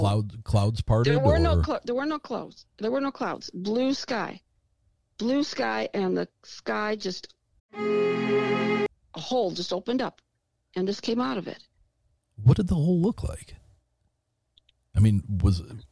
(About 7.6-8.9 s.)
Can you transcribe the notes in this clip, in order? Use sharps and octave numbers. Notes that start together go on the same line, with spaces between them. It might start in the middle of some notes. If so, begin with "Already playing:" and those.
C3 F3 A3 G#4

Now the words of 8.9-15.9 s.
a hole just opened up, and this came out of it. what did the hole look like? I mean, was it,